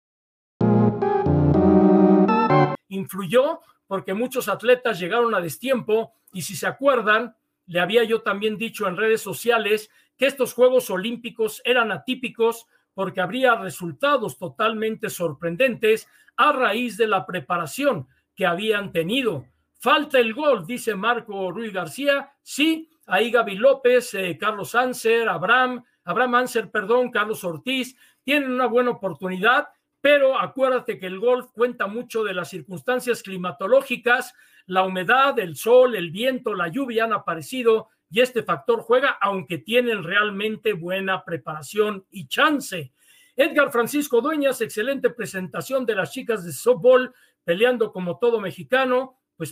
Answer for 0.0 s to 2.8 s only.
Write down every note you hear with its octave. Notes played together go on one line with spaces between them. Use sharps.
A#2 F3 G#3
G4 G#4
F2 D3
F#3 G3 D#4
A#3 A5 E6
D3 F#4 C#5 G5 C6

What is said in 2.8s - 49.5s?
Influyó porque muchos atletas llegaron a destiempo y si se acuerdan, le había yo también dicho en redes sociales que estos Juegos Olímpicos eran atípicos porque habría resultados totalmente sorprendentes a raíz de la preparación que habían tenido. Falta el gol, dice Marco Ruiz García. Sí, ahí Gaby López, eh, Carlos Anser, Abraham, Abraham Anser, perdón, Carlos Ortiz, tienen una buena oportunidad, pero acuérdate que el golf cuenta mucho de las circunstancias climatológicas, la humedad, el sol, el viento, la lluvia han aparecido y este factor juega, aunque tienen realmente buena preparación y chance. Edgar Francisco Dueñas, excelente presentación de las chicas de softball, peleando como todo mexicano, pues